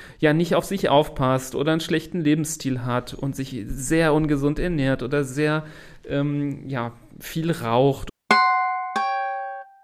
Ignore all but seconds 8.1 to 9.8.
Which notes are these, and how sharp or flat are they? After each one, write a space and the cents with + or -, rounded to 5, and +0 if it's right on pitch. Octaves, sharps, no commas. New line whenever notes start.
F#5 +0 C6 +0
C#5 +0 G5 +0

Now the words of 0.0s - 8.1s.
ja nicht auf sich aufpasst oder einen schlechten Lebensstil hat und sich sehr ungesund ernährt oder sehr ähm, ja, viel raucht